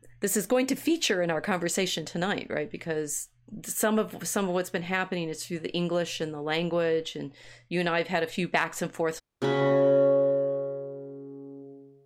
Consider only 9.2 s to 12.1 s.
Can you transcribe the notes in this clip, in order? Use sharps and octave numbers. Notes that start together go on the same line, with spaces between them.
C#3 C#4 F#4 B5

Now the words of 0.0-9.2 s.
this is going to feature in our conversation tonight right? Because some of some of what's been happening is through the english and the language and you and i've had a few backs and forths.